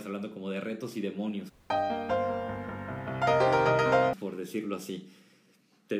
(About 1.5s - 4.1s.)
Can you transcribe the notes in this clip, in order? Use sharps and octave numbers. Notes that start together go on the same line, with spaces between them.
G2 D#5 G5
A#3
G1 C5 F5
A#3
G1
G1
C2
C2
F5
F1 A#4 D#5
G4 C5
D#3
A#4
C2 A#4 D#5
A#4 D#5
C4
C5 F5